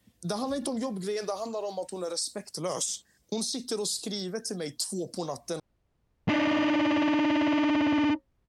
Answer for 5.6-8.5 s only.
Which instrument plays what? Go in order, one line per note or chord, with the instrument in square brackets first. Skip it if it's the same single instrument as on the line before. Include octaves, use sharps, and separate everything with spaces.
[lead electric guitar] D4 D#4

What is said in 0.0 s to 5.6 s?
Det handlar inte om jobbgrejen, det handlar om att hon är respektlös. Hon sitter och skriver till mig två på natten.